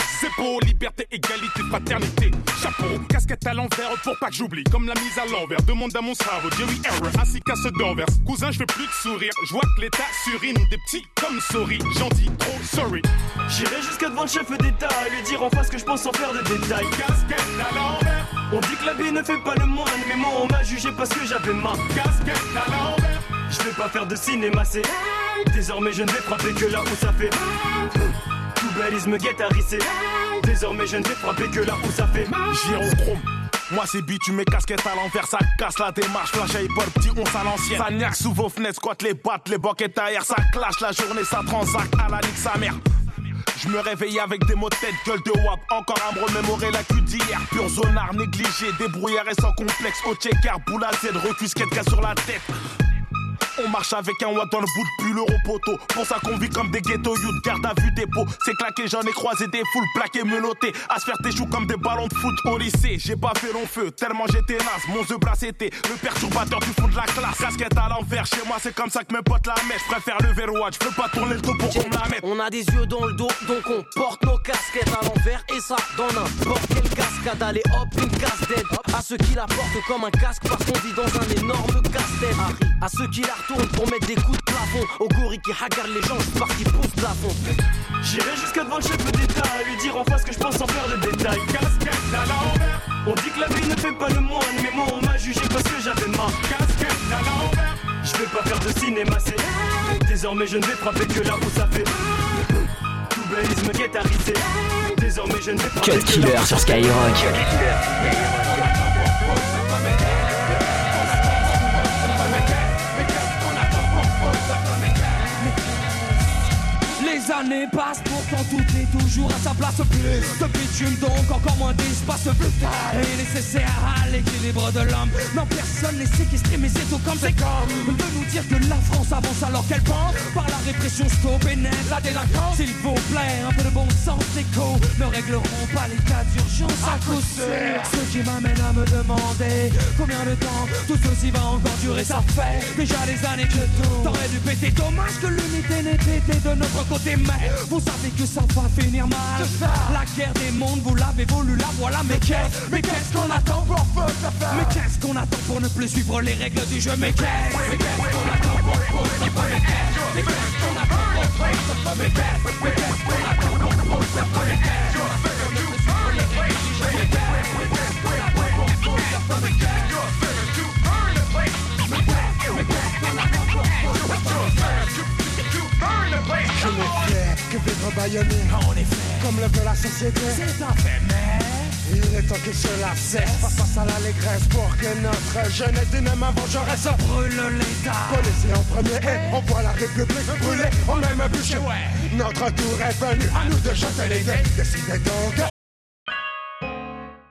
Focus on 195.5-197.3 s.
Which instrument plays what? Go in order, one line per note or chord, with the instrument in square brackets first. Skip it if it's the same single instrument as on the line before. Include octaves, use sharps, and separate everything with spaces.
[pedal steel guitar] C#5 D#5 [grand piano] F#6 G#6 B6
[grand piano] D2 C4 D#7